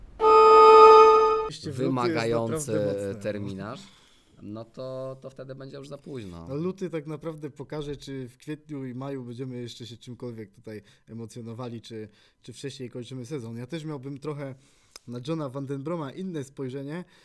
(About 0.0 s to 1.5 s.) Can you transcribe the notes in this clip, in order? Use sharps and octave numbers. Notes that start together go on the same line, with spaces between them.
A4 D#6